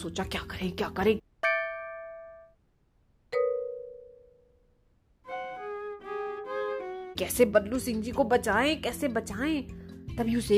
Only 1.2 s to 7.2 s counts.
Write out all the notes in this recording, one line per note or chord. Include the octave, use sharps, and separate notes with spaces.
E5 D6 G6 A6 C#7 D7
A#4 B4 C#5 D#6
C5 F#5
G#4
G4 G#4
G#4 C5
F#4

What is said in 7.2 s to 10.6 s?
कैसे बदलू सिंह जी को बचाएँ? कैसे बचाएँ? तभी उसे